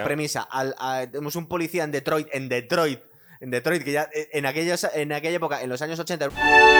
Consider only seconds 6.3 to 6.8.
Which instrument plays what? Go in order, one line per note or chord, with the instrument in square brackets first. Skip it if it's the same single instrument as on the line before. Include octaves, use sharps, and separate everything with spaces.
[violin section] D4 F#4 A4 A5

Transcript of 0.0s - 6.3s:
La premisa. al- a- tenemos un policía en Detroit, en Detroit, en Detroit, que ya eh, en, aquellos, en aquella época, en los años 80, era